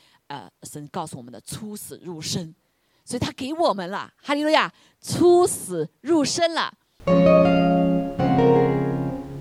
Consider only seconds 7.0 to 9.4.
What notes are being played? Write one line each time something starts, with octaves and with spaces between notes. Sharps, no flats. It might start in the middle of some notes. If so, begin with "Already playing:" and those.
F3 G#3 C#4 C#5
D#5
F5
C#3 F3 G#3 C4 F#5
A#4
G#4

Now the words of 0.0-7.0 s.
呃，神告诉我们的出死入生，所以他给我们了，哈利路亚，出死入生了，